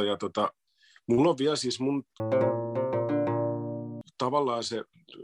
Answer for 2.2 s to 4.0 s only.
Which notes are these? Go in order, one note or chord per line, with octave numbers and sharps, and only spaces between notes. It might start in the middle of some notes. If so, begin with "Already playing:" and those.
Already playing: A2
C3
A#2
C3
A#2
D3
A#2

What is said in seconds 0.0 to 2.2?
Ja tota, mulla on vielä siis mun